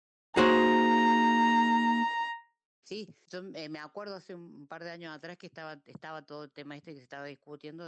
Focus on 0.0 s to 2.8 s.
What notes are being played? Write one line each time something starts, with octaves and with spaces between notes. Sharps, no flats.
A#3 D#4 F#4 G#4 C5 C#5 A#5